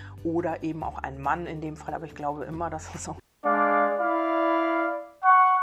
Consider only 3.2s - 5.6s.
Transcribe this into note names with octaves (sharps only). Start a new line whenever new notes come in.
G#3 D4 D5 F5
E4 D5 F5 B5
F#5 C#6